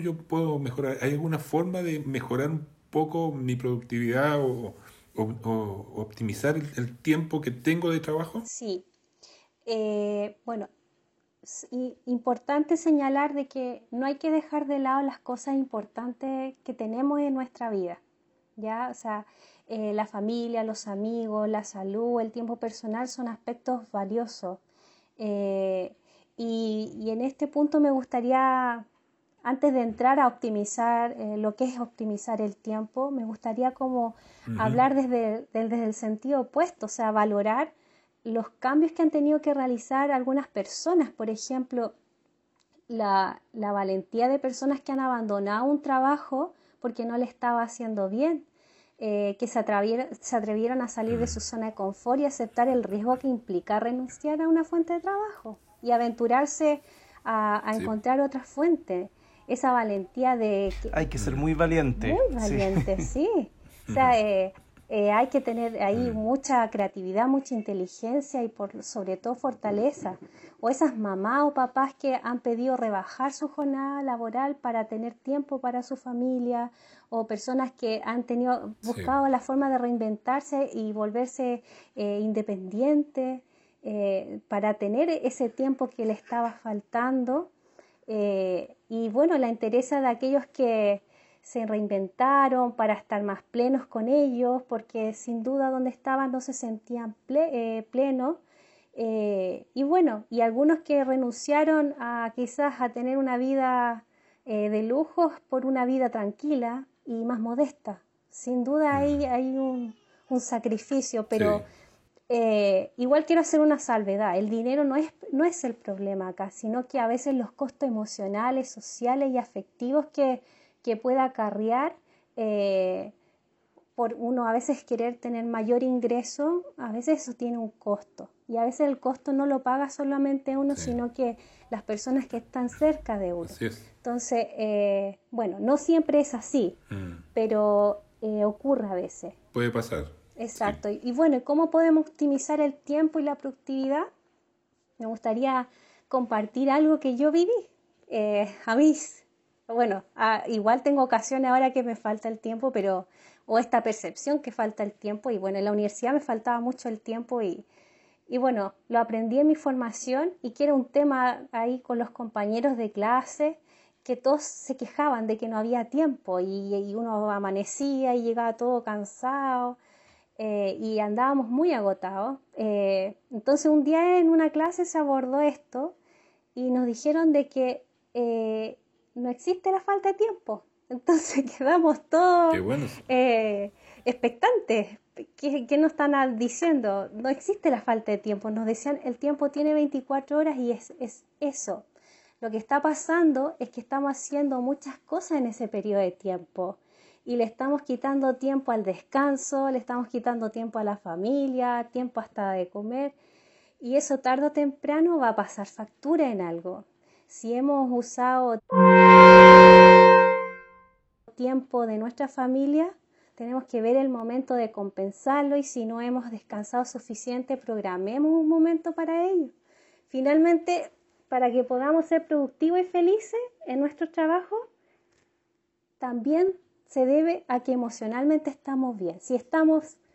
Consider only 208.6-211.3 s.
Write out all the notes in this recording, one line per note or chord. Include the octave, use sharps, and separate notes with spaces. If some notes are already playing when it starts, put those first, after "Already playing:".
F#3 A#4 C5